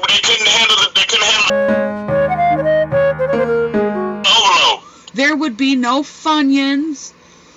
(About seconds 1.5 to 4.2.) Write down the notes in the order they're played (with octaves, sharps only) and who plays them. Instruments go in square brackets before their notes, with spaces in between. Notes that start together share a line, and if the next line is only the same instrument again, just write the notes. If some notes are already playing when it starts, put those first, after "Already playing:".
Already playing: [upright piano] G#3 [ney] C#5
[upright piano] G#3
[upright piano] D#2 [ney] C#5
[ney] F#5
F5
[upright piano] D#3
[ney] C#5
D#5
[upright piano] D#2 [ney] C#5
[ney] C5
C#5
[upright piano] A#3 [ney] C5
[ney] A#4
[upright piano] G#3 [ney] G#4
[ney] F#4